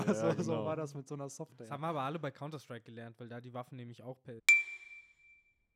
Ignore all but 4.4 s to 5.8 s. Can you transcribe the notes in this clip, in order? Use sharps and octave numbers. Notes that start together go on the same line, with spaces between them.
D7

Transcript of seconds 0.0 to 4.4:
Ja, so, so genau. war das mit so einer Software. Das haben wir aber alle bei Counter-Strike gelernt, weil da die Waffen nämlich auch per,